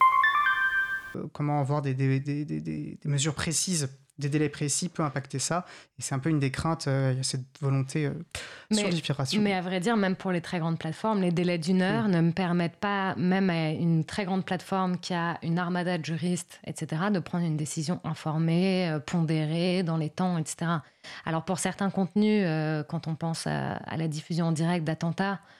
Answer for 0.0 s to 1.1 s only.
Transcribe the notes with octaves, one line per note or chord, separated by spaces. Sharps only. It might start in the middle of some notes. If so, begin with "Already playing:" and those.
C6
C#6
A6
D6
G6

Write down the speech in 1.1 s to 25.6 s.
comment avoir des, des, des, des mesures précises des délais précis peut impacter ça. Et c'est un peu une des craintes, euh, il y a cette volonté euh, mais, Mais à vrai dire, même pour les très grandes plateformes, les délais d'une heure ne me permettent pas, même à une très grande plateforme qui a une armada de juristes, etc., de prendre une décision informée, euh, pondérée, dans les temps, etc. Alors pour certains contenus, quand on pense à, à la diffusion en direct d'attentats,